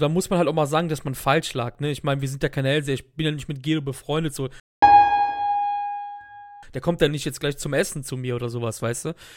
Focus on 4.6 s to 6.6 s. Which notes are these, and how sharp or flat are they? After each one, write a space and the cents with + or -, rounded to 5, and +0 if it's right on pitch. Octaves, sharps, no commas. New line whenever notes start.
G#5 -30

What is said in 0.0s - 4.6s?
Da muss man halt auch mal sagen, dass man falsch lag, ne? Ich meine, wir sind ja keine Hellseher. Ich bin ja nicht mit Guido befreundet so.